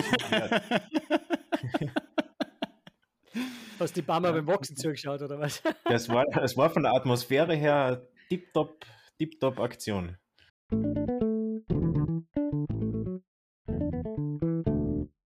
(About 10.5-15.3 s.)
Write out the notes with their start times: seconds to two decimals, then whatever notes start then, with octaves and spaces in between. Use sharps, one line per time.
10.72 A1 A2 A3
10.84 D4
10.96 D4
11.08 B3
11.21 A3
11.70 E1 D2 D3 F#3
11.82 E3
11.95 D3
12.08 E3
12.36 D4
12.52 D3
12.69 A2 E3
12.73 A1
12.82 A3
12.94 A3
13.06 F#3
13.68 F#1 E2 B2 A3
13.81 D4
13.93 B3
14.05 A3
14.17 D3
14.42 E3
14.66 E1 D2 D3 A3